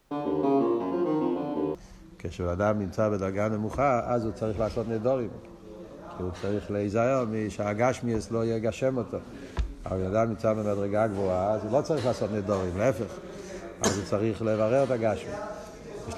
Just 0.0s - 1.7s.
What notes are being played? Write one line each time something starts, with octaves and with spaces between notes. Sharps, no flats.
D3
D#2
C#3
A#2
F#2
F3
D#3
F2
D3
D#2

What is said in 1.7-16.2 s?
כשאדם נמצא בדרגה נמוכה, אז הוא צריך לעשות נדורים. כי הוא צריך להיזהר שהגשמיאס לא יגשם אותו. אבל אדם נמצא במדרגה גבוהה, אז הוא לא צריך לעשות נדורים, להפך. אז הוא צריך לברר את הגשמי. יש